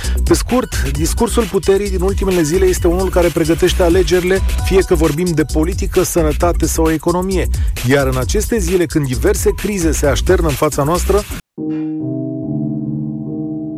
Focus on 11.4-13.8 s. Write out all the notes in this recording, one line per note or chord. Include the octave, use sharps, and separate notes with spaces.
D#3
C3
D2
D2
D#3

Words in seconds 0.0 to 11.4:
Pe scurt, discursul puterii din ultimele zile este unul care pregătește alegerile, fie că vorbim de politică, sănătate sau economie. Iar în aceste zile, când diverse crize se așternă în fața noastră,